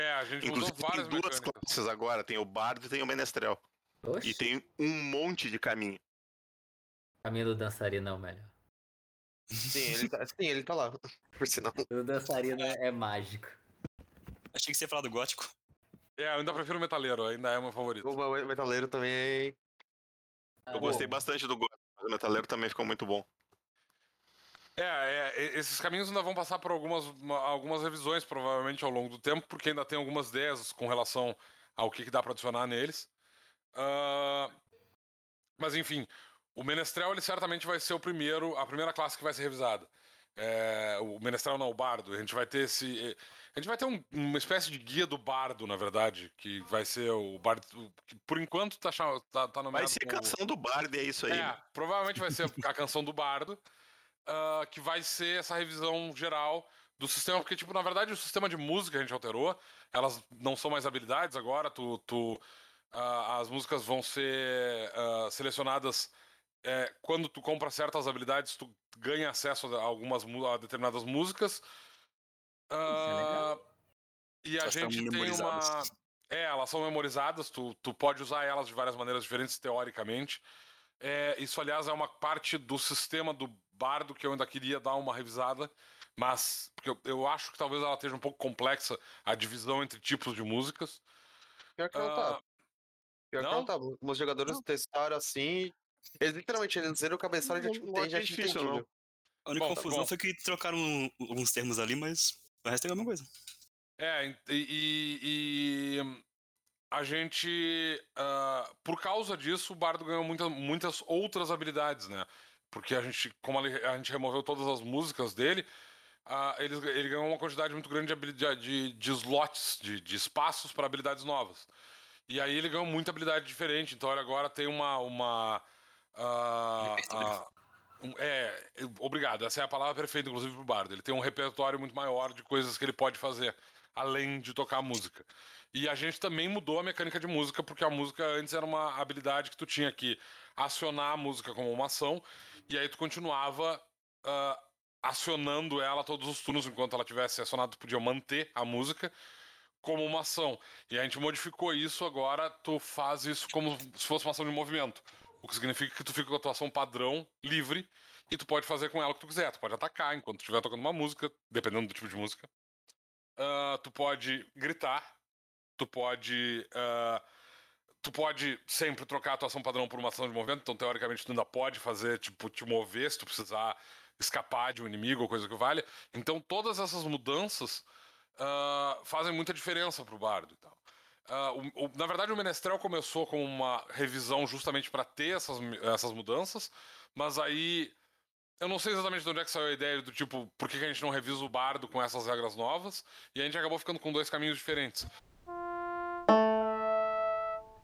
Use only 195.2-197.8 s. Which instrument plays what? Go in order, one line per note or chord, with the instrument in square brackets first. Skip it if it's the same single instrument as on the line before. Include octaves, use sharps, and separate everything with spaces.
[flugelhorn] F4
[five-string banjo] A3
[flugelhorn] E5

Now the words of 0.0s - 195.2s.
é, a gente Inclusive mudou várias tem duas mecânicas. classes agora, tem o bardo e tem o menestrel. Oxe, E tem um monte de caminho. caminho do dançarino é o melhor. Sim, ele tá, sim, ele tá lá. Por sinal. O dançarino é, é mágico. Achei que você ia falar do gótico. É, eu ainda prefiro o metaleiro, ainda é o meu favorito. O metaleiro também Eu gostei bastante do mas o metaleiro também ficou muito bom. É, é, esses caminhos ainda vão passar por algumas, uma- algumas revisões, provavelmente, ao longo do tempo, porque ainda tem algumas ideias com relação ao que, que dá pra adicionar neles. Ah, mas, enfim, o Menestrel, ele certamente vai ser o primeiro, a primeira classe que vai ser revisada. É, o Menestrel não, o Bardo. A gente vai ter esse... A gente vai ter um- uma espécie de guia do Bardo, na verdade, que vai ser o Bardo... Que por enquanto tá, tá, tá nomeado Vai ser como- canção do bardo, é isso aí. é, provavelmente vai ser a canção do Bardo, ah, que vai ser essa revisão geral do sistema, porque, tipo, na verdade, o sistema de música a gente alterou, elas não são mais habilidades agora, tu, tu, ah, as músicas vão ser ah, selecionadas é, quando tu compra certas habilidades, tu ganha acesso a algumas a determinadas músicas. Ah, e a Elas gente tem uma. É, elas são memorizadas, tu, tu pode usar elas de várias maneiras diferentes, teoricamente. É, isso, aliás, é uma parte do sistema do bardo que eu ainda queria dar uma revisada, mas porque eu, eu acho que talvez ela esteja um pouco complexa a divisão entre tipos de músicas. Pior que não Ah, tá. Pior que não? não tá. Meus jogadores testaram assim. Eles literalmente, eles zeram o cabeçalho e já, Não- tipo, não tem, já tinha difícil, entendido. A única Bom, tá confusão bom. foi que trocaram alguns termos ali, mas o resto é a mesma coisa. É, e, e- e a gente, ah, por causa disso, o Bardo ganhou muita, muitas outras habilidades, né? Porque a gente, como a gente removeu todas as músicas dele, ah, ele, ele ganhou uma quantidade muito grande de, de, de slots, de, de espaços para habilidades novas. E aí ele ganhou muita habilidade diferente, então ele agora tem uma. uma ah, um- é, obrigado. Essa é a palavra perfeita, inclusive, pro Bardo. Ele tem um repertório muito maior de coisas que ele pode fazer, além de tocar música. E a gente também mudou a mecânica de música, porque a música antes era uma habilidade que tu tinha que acionar a música como uma ação, e aí tu continuava ah, acionando ela todos os turnos enquanto ela tivesse acionado, tu podia manter a música como uma ação. E a gente modificou isso, agora tu faz isso como se fosse uma ação de movimento. O que significa que tu fica com a tua ação padrão livre e tu pode fazer com ela o que tu quiser. Tu pode atacar enquanto estiver tocando uma música, dependendo do tipo de música. Ah, tu pode gritar, tu pode. ah, tu pode sempre trocar a tua ação padrão por uma ação de movimento, então teoricamente tu ainda pode fazer, tipo, te mover se tu precisar escapar de um inimigo ou coisa que valha. Então todas essas mudanças ah, fazem muita diferença pro bardo e tal. Ah, o- o- na verdade, o Menestrel começou com uma revisão justamente para ter essas, essas mudanças, mas aí eu não sei exatamente de onde é que saiu a ideia do tipo, por que, que a gente não revisa o bardo com essas regras novas? E a gente acabou ficando com dois caminhos diferentes.